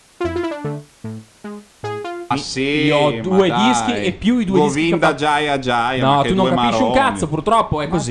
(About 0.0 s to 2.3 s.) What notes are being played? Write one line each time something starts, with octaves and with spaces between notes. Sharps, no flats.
F4
F2 E4
F4
E4
D4
D3 A3
A2
G#3
A2 G#4
F4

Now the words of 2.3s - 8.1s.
ma sì Io ho due dai. dischi e più i due dischi che Govinda Jaya Jaya No, tu non capisci un maroni. cazzo, purtroppo è Ma così.